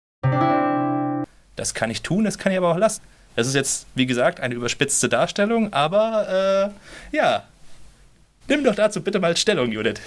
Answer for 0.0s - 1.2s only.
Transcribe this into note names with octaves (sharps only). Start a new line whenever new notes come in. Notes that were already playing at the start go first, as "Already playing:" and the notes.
C3
D4
E4
C4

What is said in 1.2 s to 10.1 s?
Das kann ich tun, das kann ich aber auch lassen. Das ist jetzt, wie gesagt, eine überspitzte Darstellung, aber äh, ja, Nimm doch dazu bitte mal Stellung, Judith.